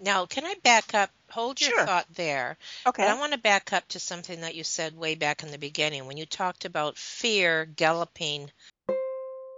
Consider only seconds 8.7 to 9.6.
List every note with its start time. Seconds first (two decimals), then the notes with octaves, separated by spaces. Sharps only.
8.89 C5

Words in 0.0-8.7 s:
Now, can I back up? Hold your sure. thought there. Okay. I want to back up to something that you said way back in the beginning when you talked about fear galloping